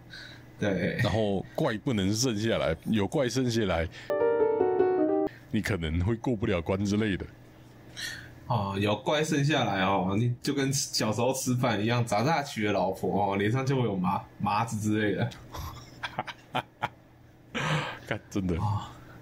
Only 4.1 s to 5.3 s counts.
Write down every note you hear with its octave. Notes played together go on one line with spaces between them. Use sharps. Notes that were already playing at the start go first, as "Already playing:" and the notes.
Already playing: G4 A4 D5
A#4
A4
F#4
F#4
D#4
G4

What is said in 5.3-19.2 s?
你可能会过不了关之类的。哦，有怪生下来哦，你就跟小时候吃饭一样，长大娶了老婆哦，脸上就会有麻麻子之类的。看，真的。